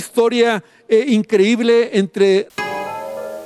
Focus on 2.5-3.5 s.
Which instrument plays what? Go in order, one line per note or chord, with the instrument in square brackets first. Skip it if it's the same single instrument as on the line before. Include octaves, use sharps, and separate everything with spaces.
[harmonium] G#2 D3 G3 [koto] G#4 [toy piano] B5
[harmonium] A2 [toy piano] D#5 A5 E6
[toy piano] G#4 B4 D#5